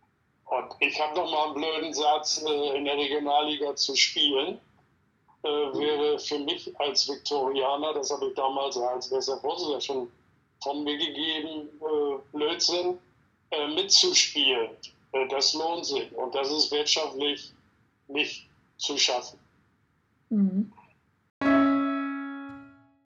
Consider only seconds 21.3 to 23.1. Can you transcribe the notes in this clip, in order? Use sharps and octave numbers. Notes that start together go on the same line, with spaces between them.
C#4 E5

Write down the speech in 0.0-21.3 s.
Und ich habe noch mal einen blöden Satz, äh, in der Regionalliga zu spielen, äh, wäre für mich als Viktorianer, das habe ich damals als besser Vorsitzender schon von mir gegeben, äh, Blödsinn, äh, mitzuspielen. Äh, das lohnt sich und das ist wirtschaftlich nicht zu schaffen. Mhm.